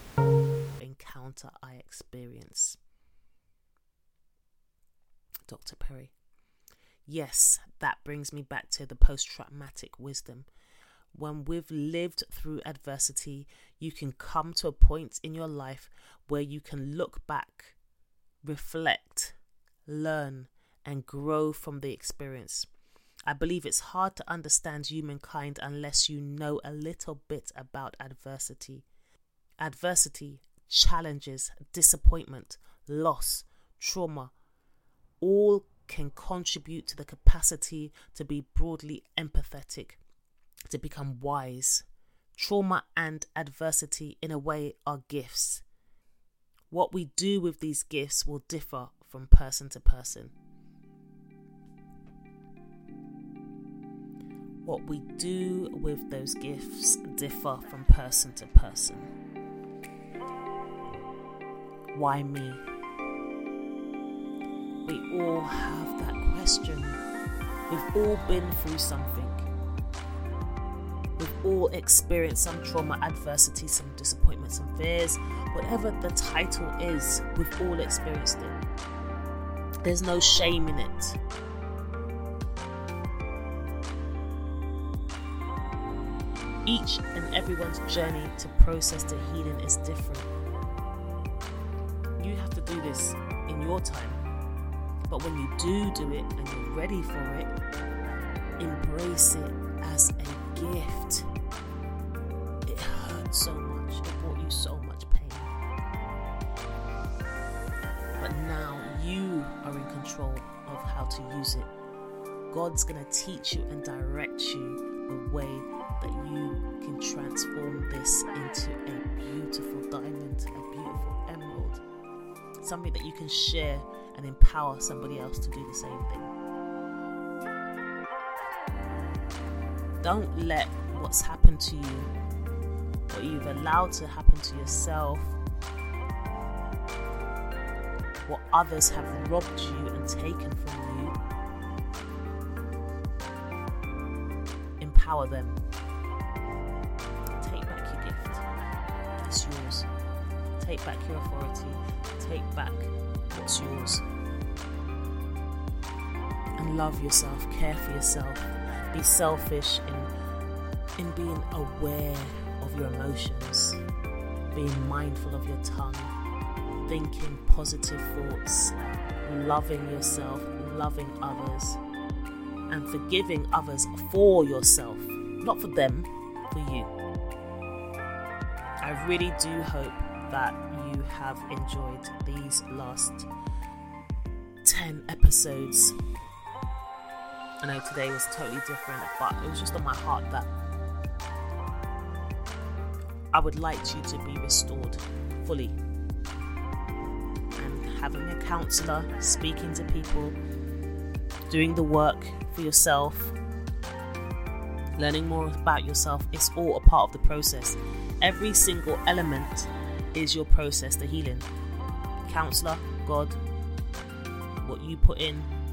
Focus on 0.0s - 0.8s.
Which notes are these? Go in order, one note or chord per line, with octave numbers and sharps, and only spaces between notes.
C#3 A#4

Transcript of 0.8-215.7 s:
encounter I experience. Dr. Perry. Yes, that brings me back to the post traumatic wisdom. When we've lived through adversity, you can come to a point in your life where you can look back, reflect, learn, and grow from the experience. I believe it's hard to understand humankind unless you know a little bit about adversity. Adversity, challenges, disappointment, loss, trauma, all can contribute to the capacity to be broadly empathetic, to become wise. Trauma and adversity, in a way, are gifts. What we do with these gifts will differ from person to person. What we do with those gifts differ from person to person. Why me? We all have that question. We've all been through something. We've all experienced some trauma, adversity, some disappointment, some fears. Whatever the title is, we've all experienced it. There's no shame in it. Each and everyone's journey to process the healing is different. You have to do this in your time. But when you do do it and you're ready for it, embrace it as a gift. It hurt so much, it brought you so much pain. But now you are in control of how to use it. God's going to teach you and direct you the way that you can transform this into a beautiful diamond, a beautiful emerald, something that you can share and empower somebody else to do the same thing. Don't let what's happened to you, what you've allowed to happen to yourself, what others have robbed you and taken from you, empower them. Take back your authority. Take back what's yours. And love yourself, care for yourself, be selfish in, in being aware of your emotions, being mindful of your tongue, thinking positive thoughts, loving yourself, loving others, and forgiving others for yourself, not for them, for you. I really do hope that you have enjoyed these last 10 episodes. I know today was totally different, but it was just on my heart that I would like you to be restored fully. And having a counselor, speaking to people, doing the work for yourself, learning more about yourself, it's all a part of the process. Every single element is your process to healing. Counselor, God, what you put in,